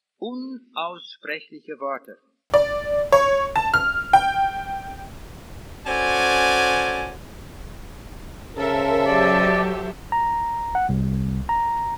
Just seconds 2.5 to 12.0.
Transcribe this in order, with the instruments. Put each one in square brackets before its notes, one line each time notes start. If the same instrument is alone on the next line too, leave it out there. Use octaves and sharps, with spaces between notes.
[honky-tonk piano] D5
C#5
A5
F6
G5
[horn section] C#4 F#4 A4 C5 D5 G#5
[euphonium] C#3 [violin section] A4 C5 E5 [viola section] A#4
[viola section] F#3 G4 [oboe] D5
[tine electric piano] A#5
F#5
C2
A#5